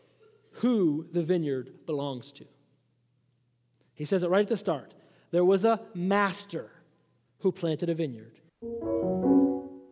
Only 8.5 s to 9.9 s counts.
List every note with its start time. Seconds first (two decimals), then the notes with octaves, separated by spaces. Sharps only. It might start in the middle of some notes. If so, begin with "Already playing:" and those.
8.62 A#3
8.81 E4 A#4 C#5
9.02 F#3
9.22 C#4 F#4 B4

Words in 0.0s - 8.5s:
who the vineyard belongs to. He says it right at the start. There was a master who planted a vineyard.